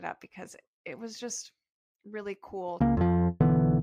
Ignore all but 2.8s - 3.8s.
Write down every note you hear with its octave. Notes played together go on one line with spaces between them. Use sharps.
C#2 A#3
F2 F3
B1 D3 E3 B3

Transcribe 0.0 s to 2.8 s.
up because it was just really cool